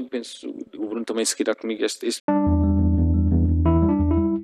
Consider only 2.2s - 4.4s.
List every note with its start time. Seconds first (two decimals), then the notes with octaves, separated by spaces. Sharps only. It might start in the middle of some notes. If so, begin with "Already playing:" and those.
2.28 G3 D4
2.46 E2
2.63 G3
2.80 E2
2.97 E2
3.14 G3
3.31 E2
3.48 E2
3.65 E3 E4
3.82 G3
3.89 D4
3.99 E2
4.11 E4
4.17 G3